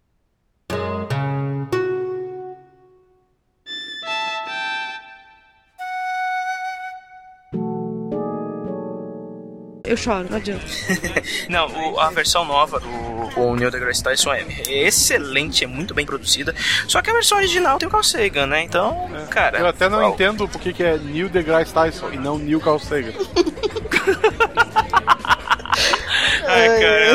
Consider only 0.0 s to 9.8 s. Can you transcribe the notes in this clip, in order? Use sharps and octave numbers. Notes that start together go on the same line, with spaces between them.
F#2 G#3
C#3
F#4
A6
E5 A5
G5 A5
F#5
B2 E3 F#3 A3 F#4 A4
A#3 D#4 G#4 D5
F#3 G4 A4 C#5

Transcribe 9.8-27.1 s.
Eu choro, não adianta. Não, o- a versão nova do o Neil deGrasse Tyson é excelente, é muito bem produzida. Só que a versão original tem o Carl Sagan, né? Então, cara. Eu até não entendo por que que é Neil deGrasse Tyson e não Neil Carl Sagan. Ai, cara.